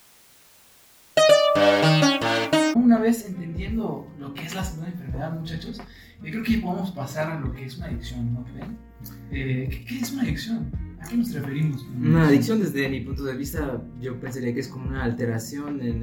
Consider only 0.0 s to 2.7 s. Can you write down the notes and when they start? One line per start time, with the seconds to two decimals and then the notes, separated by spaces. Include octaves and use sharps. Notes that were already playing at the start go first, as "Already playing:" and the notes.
1.17 D#5
1.29 D5
1.55 G2
1.82 D#3
2.02 C#4
2.21 A2
2.53 D#4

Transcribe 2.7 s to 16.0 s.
Una vez entendiendo lo que es la salud de enfermedad, muchachos, yo creo que podemos pasar a lo que es una adicción, ¿no creen? Eh, ¿qué, qué es una adicción? ¿A qué nos referimos? Una adicción desde mi punto de vista, yo pensaría que es como una alteración en